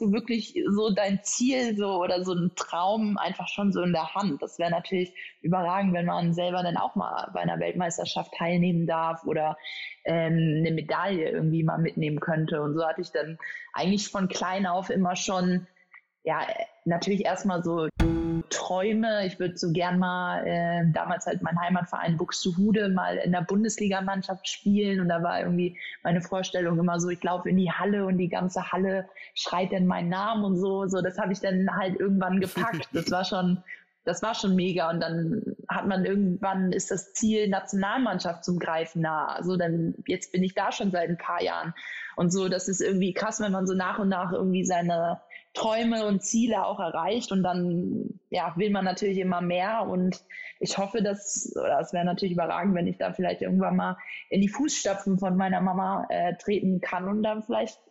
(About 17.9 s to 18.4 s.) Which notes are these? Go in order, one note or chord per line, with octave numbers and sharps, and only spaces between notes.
E3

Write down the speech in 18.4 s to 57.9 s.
Träume. Ich würde so gern mal, äh, damals halt mein Heimatverein Buxtehude mal in der Bundesligamannschaft spielen. Und da war irgendwie meine Vorstellung immer so, ich laufe in die Halle und die ganze Halle schreit dann meinen Namen und so. So, das habe ich dann halt irgendwann gepackt. Das war schon das war schon mega. Und dann hat man irgendwann ist das Ziel Nationalmannschaft zum Greifen nah. Also dann jetzt bin ich da schon seit ein paar Jahren. Und so, das ist irgendwie krass, wenn man so nach und nach irgendwie seine Träume und Ziele auch erreicht und dann ja will man natürlich immer mehr und ich hoffe, dass oder es wäre natürlich überragend, wenn ich da vielleicht irgendwann mal in die Fußstapfen von meiner Mama äh, treten kann und dann vielleicht